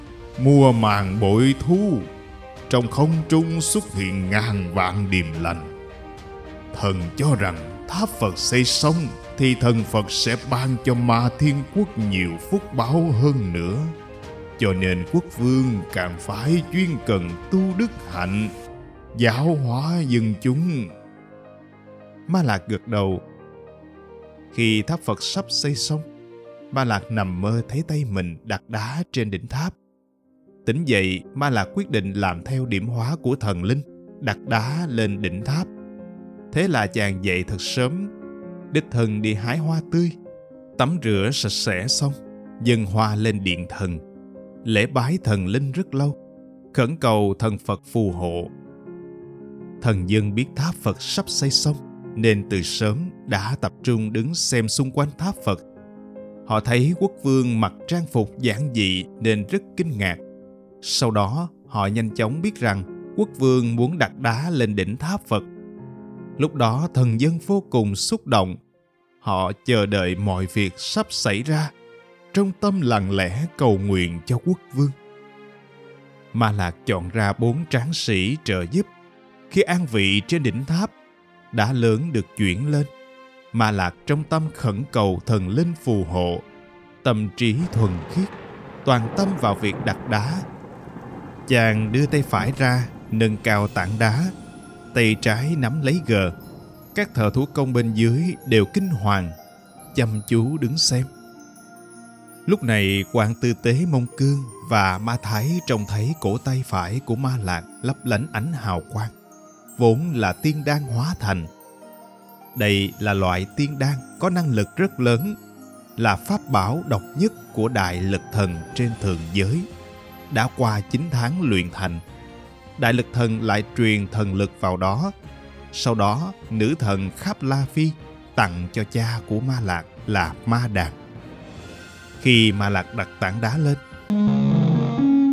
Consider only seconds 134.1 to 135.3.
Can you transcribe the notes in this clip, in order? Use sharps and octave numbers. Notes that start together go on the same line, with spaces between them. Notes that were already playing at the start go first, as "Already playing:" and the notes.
Already playing: G#3
C#3
E3
A#3
C#4